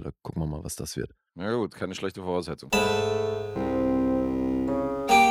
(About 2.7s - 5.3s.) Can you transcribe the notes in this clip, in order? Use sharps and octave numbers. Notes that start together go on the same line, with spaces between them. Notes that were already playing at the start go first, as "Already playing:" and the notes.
G#2 A3 A5 B5
C2 C4
C#3
A#3 G4 G5